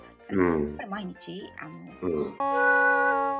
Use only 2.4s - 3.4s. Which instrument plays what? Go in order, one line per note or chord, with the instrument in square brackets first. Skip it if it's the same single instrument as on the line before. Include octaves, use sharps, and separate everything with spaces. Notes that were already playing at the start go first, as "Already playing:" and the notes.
Already playing: [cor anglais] C#4
[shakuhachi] B4
A#4